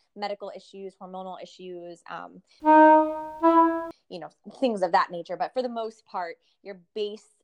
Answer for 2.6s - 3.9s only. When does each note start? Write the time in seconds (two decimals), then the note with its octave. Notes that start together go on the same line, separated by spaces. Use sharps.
2.64 D#4
3.43 E4